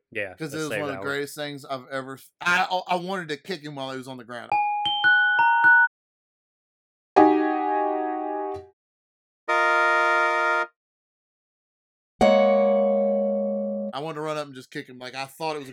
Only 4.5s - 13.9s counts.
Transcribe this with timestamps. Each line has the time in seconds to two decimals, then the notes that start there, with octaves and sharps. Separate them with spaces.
4.52 G#5
4.86 G7
5.04 F#6
5.39 A#5
5.64 F#6
7.16 D#4 F#4 G4 D#5 G#5
9.49 F4 A#4 D#5
12.21 G#3 A#3 C#5 F#5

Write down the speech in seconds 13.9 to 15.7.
I wanted to run up and just kick him like I thought it was a